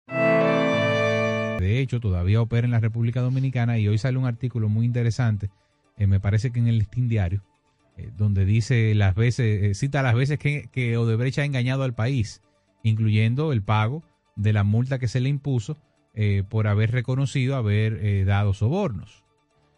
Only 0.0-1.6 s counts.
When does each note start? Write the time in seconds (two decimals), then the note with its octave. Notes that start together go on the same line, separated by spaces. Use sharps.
0.11 C3 E3 A3 E5
0.43 D5
0.76 A2 A3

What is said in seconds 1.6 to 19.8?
de hecho todavía opera en la República Dominicana y hoy sale un artículo muy interesante, eh, me parece que en el listín diario, eh, donde dice las veces, eh, cita las veces que, Odebrecht ha engañado al país, incluyendo el pago de la multa que se le impuso eh, por haber reconocido haber dado sobornos.